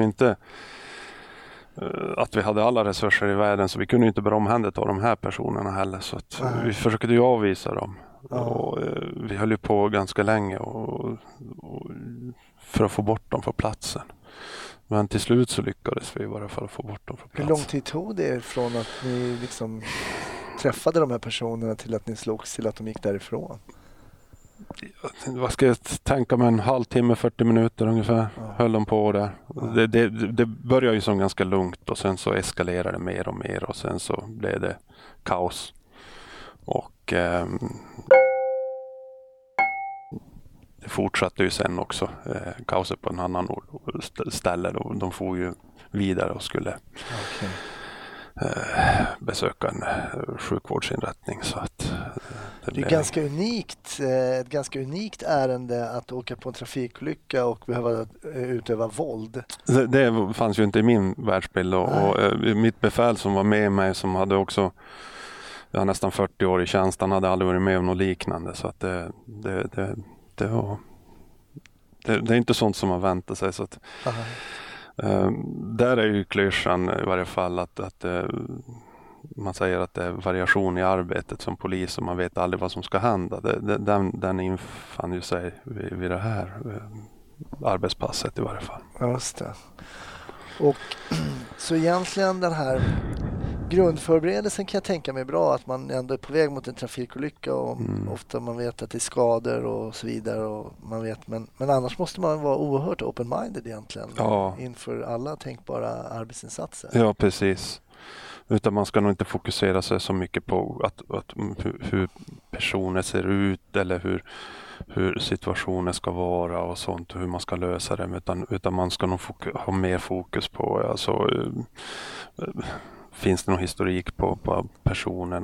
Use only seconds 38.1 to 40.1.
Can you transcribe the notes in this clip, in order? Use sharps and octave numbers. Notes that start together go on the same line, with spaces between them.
C5 G5
G5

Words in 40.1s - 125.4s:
det fortsatte ju sen också eh, kaoset på en annan ställe. Då. De får ju vidare och skulle okay. Eh, besöka en eh, sjukvårdsinrättning. Så att, eh, det, är ganska unikt, ett ganska unikt ärende att åka på en trafikolycka och behöva utöva våld. Det, det fanns ju inte i min världsbild och, och mitt befäl som var med mig som hade också jag har nästan 40 år i tjänst. Han hade aldrig varit med om något liknande. Så att det, det, det, det, var, det, det är inte sånt som man väntar sig. Så att, Eh, där är ju klyschan i varje fall att, att eh, man säger att det är variation i arbetet som polis och man vet aldrig vad som ska hända. Den, den infann ju sig vid, vid det här eh, arbetspasset i varje fall. Just det. Och så egentligen den här grundförberedelsen kan jag tänka mig bra att man ändå är på väg mot en trafikolycka och mm. ofta man vet att det är skador och så vidare. Och man vet, men, men annars måste man vara oerhört open-minded egentligen ja. inför alla tänkbara arbetsinsatser. Ja, precis. Utan man ska nog inte fokusera sig så mycket på att, att hur personer ser ut eller hur, hur situationen ska vara och sånt och hur man ska lösa det. Utan, utan man ska nog ha mer fokus på alltså, eh, finns det någon historik på, på personen,